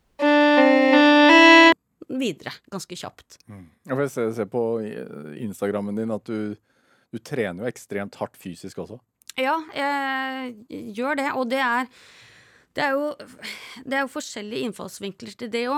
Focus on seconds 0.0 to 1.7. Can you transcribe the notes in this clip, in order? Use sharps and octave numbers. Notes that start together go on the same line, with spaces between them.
D4
C4
D4
E4